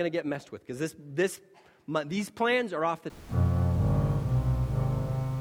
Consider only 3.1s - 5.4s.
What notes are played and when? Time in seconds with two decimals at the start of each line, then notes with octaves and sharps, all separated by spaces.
3.30 F2 B2
3.75 G#1 C#3
4.27 B1 C3
4.70 G#1 C3
5.05 C3